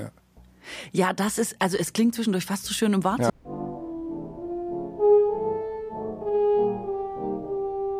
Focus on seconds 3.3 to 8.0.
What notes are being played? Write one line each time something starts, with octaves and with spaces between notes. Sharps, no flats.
D3 G3 B3 D4 F4
E4
E2 C3 E3 A3 D4
F4
C#3 F3 A3 C4
G#4
G2 E3 A3 A4
G#2 D#3 F#3 A3
G#4
A#2 G3 A#3
G4
C3 D#3 G3 A#3 D#4
G4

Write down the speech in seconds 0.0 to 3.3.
ja. Ja, das ist, also es klingt zwischendurch fast zu schön, um wahr ja.